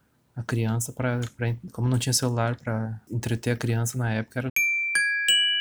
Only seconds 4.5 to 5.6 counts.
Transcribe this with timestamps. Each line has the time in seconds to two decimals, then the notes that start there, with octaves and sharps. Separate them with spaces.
4.56 D7
4.95 G#6
5.28 F#7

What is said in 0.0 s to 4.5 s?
a criança, pra, pra, como não tinha celular pra entreter a criança na época, era